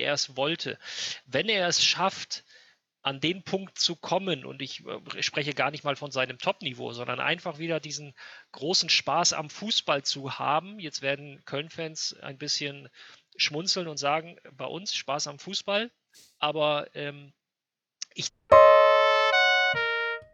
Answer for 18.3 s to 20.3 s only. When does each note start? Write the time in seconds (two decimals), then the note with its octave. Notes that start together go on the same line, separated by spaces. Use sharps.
18.52 A4 C#5 D#5 C6
19.33 F#5
19.75 A#4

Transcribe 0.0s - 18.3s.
er es wollte. Wenn er es schafft, an den Punkt zu kommen, und ich äh, spreche gar nicht mal von seinem Top-Niveau, sondern einfach wieder diesen großen Spaß am Fußball zu haben. Jetzt werden Köln-Fans ein bisschen schmunzeln und sagen, bei uns Spaß am Fußball, aber ähm, ich